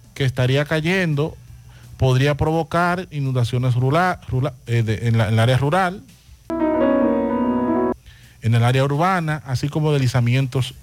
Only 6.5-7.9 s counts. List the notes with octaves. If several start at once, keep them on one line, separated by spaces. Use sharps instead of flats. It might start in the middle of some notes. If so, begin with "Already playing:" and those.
Already playing: B1 E4
B2 F#3 D#4
B3
C#4
B1 A#3
B3
B2 F#3
B3
E4
F#4